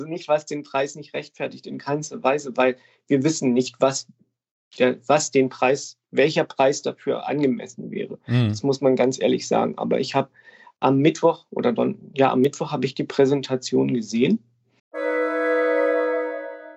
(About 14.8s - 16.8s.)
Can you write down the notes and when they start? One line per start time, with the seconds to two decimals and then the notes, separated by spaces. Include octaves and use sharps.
14.94 D#4 B4 C#5 E5